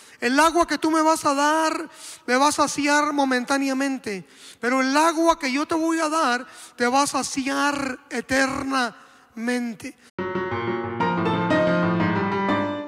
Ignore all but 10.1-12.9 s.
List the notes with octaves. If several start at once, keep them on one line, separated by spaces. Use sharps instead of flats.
F#3
F#3
A#2
F#3
A#2
F3 A#4 A#5
A2
A4 A5
F3
F3 D#4 D#5
F3
A2
G#2
G3
G3
G#2 D4 D5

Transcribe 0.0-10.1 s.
El agua que tú me vas a dar me va a saciar momentáneamente. Pero el agua que yo te voy a dar te va a saciar eternamente.